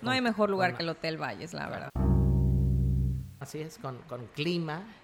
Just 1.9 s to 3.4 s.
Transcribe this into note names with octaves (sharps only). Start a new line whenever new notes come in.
C2 F#2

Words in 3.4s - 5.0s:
Así es, con, con clima,